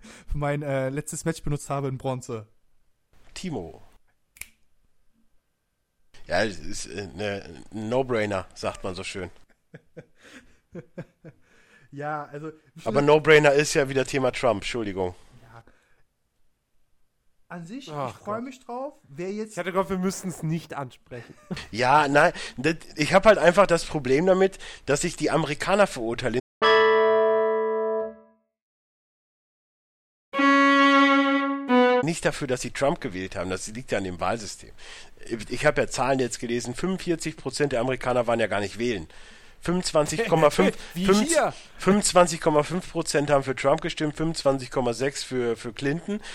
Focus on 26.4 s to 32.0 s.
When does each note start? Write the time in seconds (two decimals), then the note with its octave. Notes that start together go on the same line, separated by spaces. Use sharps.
26.62 A3 D5 E5 B5 G#6
30.35 C#4
31.69 B3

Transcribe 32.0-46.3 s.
nicht dafür, dass sie Trump gewählt haben. Das liegt ja an dem Wahlsystem. Ich habe ja Zahlen jetzt gelesen, 45% der Amerikaner waren ja gar nicht wählen. 25,5 Wie fünf- hier. 25,5% haben für Trump gestimmt, 25,6 für, für Clinton.